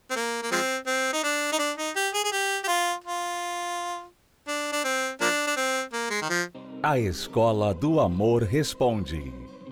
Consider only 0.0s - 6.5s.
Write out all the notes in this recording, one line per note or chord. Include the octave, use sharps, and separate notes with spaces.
C4
A#3
A#3
F3 G#3 C4
C4
D#4
D4
D#4
D4
D#4
G4
G#4
G#4
G4
G4
F4
F4
D4
D4
C4
F3 A#3 D4
D4
C4
A#3
G#3
D#3
F3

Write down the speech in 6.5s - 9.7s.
a Escola do Amor Responde.